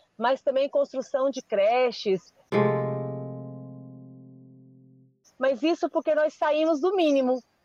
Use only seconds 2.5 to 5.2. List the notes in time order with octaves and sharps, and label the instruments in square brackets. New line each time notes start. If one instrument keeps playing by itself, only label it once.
[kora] C3 F3 G#3 A3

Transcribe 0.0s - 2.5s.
mas também construção de creches,